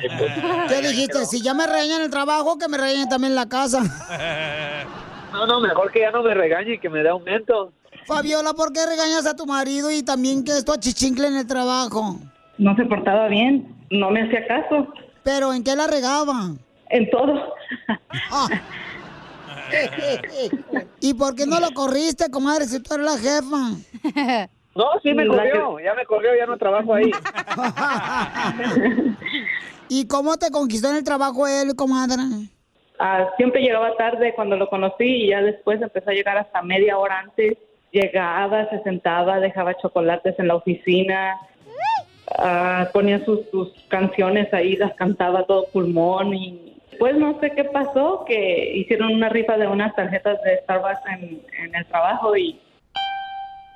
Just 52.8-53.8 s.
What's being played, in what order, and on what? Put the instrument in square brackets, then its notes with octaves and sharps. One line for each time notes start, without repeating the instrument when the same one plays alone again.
[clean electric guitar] G5